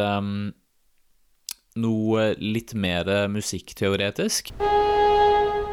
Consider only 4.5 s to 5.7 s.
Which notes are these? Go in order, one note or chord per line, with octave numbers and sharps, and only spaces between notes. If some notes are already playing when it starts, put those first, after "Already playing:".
G#4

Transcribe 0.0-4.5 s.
um, noe litt mer musikkteoretisk.